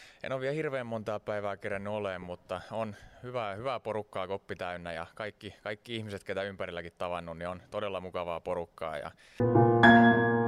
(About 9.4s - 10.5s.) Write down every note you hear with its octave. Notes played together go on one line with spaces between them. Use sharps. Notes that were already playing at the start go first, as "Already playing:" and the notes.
Already playing: A#2 B3
A#2
A#3 G#6
A#3